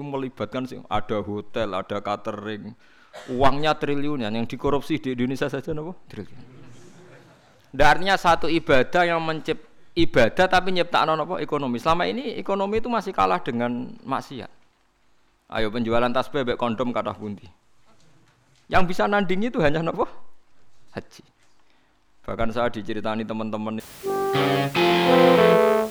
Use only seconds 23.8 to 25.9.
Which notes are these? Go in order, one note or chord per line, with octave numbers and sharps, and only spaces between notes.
G1 G4
G2 C#3
C2 F3 F4 A4 G#5
C4 B4
A3 G#4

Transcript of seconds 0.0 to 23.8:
melibatkan ada hotel, ada catering, uangnya triliunan yang dikorupsi di Indonesia saja nopo triliun. Darnya satu ibadah yang mencipt ibadah tapi nyiptakno nopo ekonomi. Selama ini ekonomi itu masih kalah dengan maksiat. Ayo penjualan tas bebek kondom kata bunti. Yang bisa nanding itu hanya nopo haji. Bahkan saya diceritani teman-teman